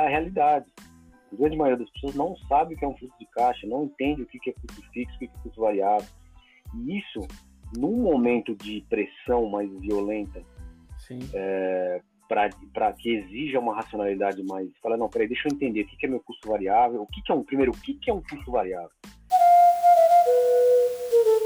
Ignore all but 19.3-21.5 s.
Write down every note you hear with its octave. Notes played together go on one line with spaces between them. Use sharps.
F#5
F5
F5
E5
F5
B4
A#4
A4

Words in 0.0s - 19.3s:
a realidade. A grande maioria das pessoas não sabe o que é um fluxo de caixa, não entende o que é custo fixo, o que é custo variável. E isso, num momento de pressão mais violenta, é, para que exija uma racionalidade mais. Fala, não, peraí, deixa eu entender o que, que é meu custo variável, o que, que é um. Primeiro, o que, que é um custo variável?